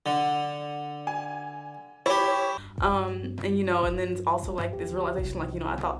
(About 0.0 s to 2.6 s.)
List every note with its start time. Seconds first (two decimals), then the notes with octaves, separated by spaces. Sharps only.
0.06 D3
1.07 G#5
2.06 E4 G4 C#5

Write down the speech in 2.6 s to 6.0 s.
Um, and you know, and then it's also like this realization, like you know, I thought